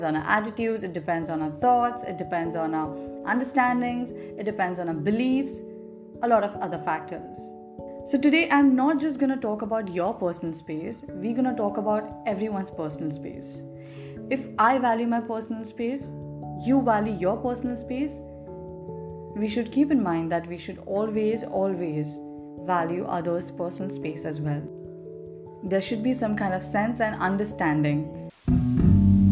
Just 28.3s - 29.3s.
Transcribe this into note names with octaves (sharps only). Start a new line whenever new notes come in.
B2
F#1 G2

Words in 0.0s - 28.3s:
on our attitudes, it depends on our thoughts, it depends on our understandings, it depends on our beliefs, a lot of other factors. So, today I'm not just gonna talk about your personal space, we're gonna talk about everyone's personal space. If I value my personal space, you value your personal space, we should keep in mind that we should always, always value others' personal space as well. There should be some kind of sense and understanding